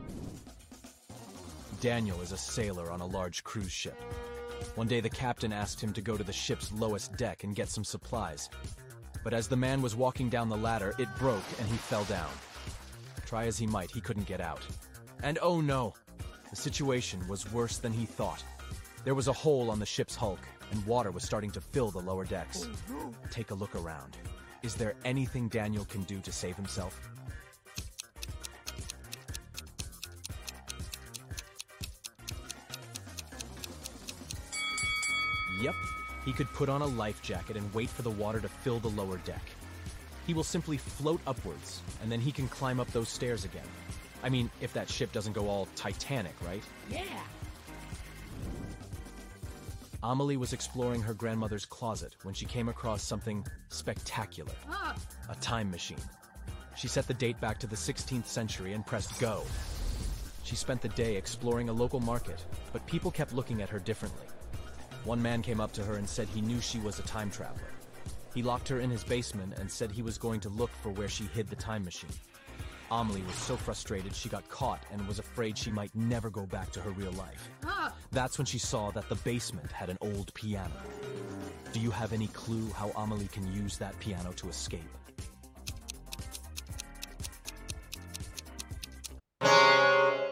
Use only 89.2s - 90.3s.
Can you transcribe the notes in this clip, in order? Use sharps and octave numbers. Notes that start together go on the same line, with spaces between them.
C3 G#3 C#4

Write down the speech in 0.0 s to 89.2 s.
Daniel is a sailor on a large cruise ship. One day the captain asked him to go to the ship's lowest deck and get some supplies. But as the man was walking down the ladder, it broke and he fell down. Try as he might, he couldn't get out. And oh no! The situation was worse than he thought. There was a hole on the ship's hulk, and water was starting to fill the lower decks. Take a look around. Is there anything Daniel can do to save himself? Yep, he could put on a life jacket and wait for the water to fill the lower deck. He will simply float upwards, and then he can climb up those stairs again. I mean, if that ship doesn't go all Titanic, right? Yeah. Amelie was exploring her grandmother's closet when she came across something spectacular oh. a time machine. She set the date back to the 16th century and pressed go. She spent the day exploring a local market, but people kept looking at her differently. One man came up to her and said he knew she was a time traveler. He locked her in his basement and said he was going to look for where she hid the time machine. Amelie was so frustrated she got caught and was afraid she might never go back to her real life. That's when she saw that the basement had an old piano. Do you have any clue how Amelie can use that piano to escape?